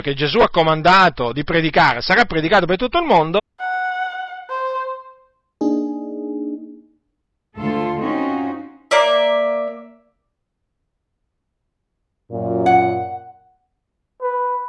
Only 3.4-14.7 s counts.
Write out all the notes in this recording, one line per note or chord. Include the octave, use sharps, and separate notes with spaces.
F#5
C5
A#3 D4 D#4 G#4
D2 F4 A4
C4 C#4 D#4 F4 F#4
A#3 D5 E5
F#2 A#2
F#5
B4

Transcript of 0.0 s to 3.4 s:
che Gesù ha comandato di predicare sarà predicato per tutto il mondo,